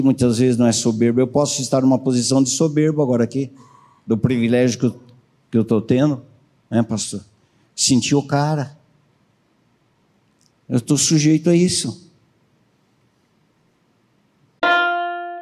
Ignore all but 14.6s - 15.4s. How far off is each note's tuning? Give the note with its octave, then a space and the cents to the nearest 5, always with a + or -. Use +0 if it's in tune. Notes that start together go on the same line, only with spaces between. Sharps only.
F4 +0